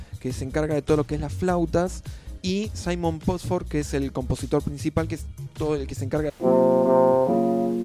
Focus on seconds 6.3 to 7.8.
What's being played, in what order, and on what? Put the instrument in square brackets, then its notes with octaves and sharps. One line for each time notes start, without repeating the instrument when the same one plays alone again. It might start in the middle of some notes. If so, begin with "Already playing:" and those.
[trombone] C3 [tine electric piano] F#3 A#3 F4
[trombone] C3
[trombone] C#3 [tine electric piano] F#3 A#3 F4